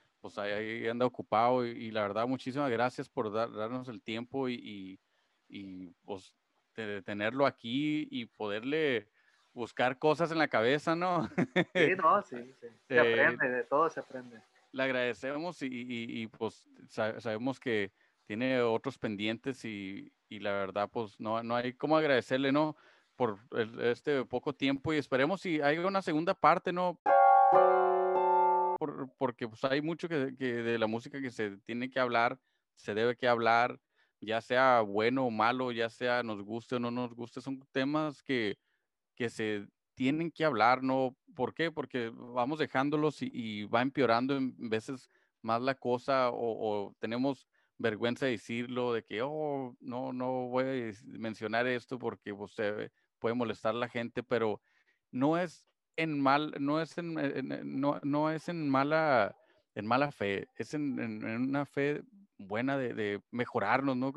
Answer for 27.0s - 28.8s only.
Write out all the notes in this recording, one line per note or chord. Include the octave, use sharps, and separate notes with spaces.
C#5 F5 G5 G#5
F#3 C5 D5 F5
A5